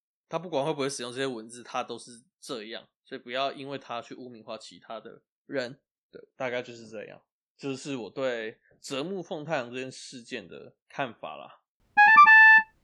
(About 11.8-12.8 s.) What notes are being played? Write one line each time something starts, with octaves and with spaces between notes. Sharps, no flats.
G#5
A5
D6
A5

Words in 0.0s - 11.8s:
他不管会不会使用这些文字，他都是这样，所以不要因为他去污名化其他的人。对，大概就是这样，就是我对泽木奉太郎这件事件的看法啦。